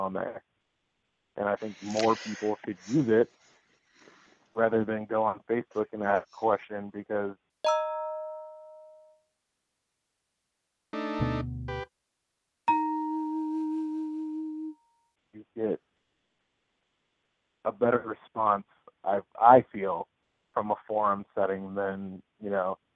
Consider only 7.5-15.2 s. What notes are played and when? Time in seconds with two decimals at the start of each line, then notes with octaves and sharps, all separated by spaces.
7.65 D#5 A#5 E6
10.93 A3 D4 D#4
11.20 D2 B2 B3
11.68 G4 B4
12.68 D#4 A#5